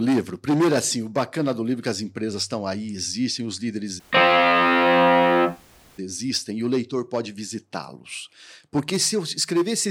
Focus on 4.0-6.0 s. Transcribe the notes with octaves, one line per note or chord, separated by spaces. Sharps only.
F3 C4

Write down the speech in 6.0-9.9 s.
existem e o leitor pode visitá-los. Porque se eu escrevesse